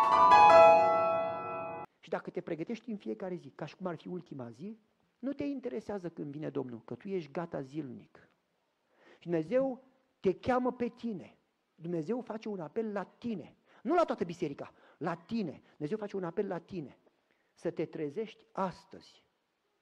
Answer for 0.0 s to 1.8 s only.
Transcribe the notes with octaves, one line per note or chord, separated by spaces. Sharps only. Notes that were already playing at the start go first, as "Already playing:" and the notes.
Already playing: A5 B5 C#6
B5 D6
G#5 B5
E5 G#5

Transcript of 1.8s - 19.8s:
Și dacă te pregătești în fiecare zi, ca și cum ar fi ultima zi, nu te interesează când vine Domnul, că tu ești gata zilnic. Și Dumnezeu te cheamă pe tine. Dumnezeu face un apel la tine. Nu la toată biserica, la tine. Dumnezeu face un apel la tine. Să te trezești astăzi.